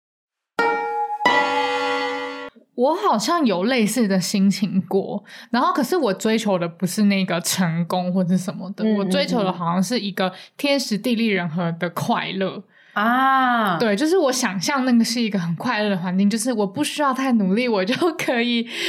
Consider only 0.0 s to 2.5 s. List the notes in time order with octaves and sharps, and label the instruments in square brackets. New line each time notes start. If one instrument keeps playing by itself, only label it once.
[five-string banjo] A#4 [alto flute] G#5
[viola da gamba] C#4 D4 B4 [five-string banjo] B5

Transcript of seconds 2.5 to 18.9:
我好像有类似的心情过，然后可是我追求的不是那个成功或者什么的，嗯、我追求的好像是一个天时地利人和的快乐啊。对，就是我想象那个是一个很快乐的环境，就是我不需要太努力，我就可以